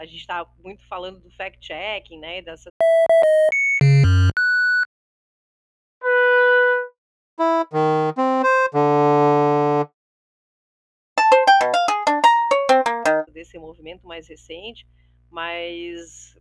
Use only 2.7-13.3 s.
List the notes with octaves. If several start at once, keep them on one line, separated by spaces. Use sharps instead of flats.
E5
E5
D#5
C#7
C#3
F#2
F#6
B4
E4
D#3
C4
C5
D3
A5
C5
G5
B2
F5
G#4
D4
A#5
C#5
C4
A#3
D#3